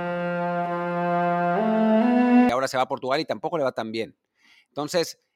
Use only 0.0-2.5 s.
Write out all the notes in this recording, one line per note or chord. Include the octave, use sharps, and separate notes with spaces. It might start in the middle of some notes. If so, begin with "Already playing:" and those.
Already playing: F3
F3
A3
B3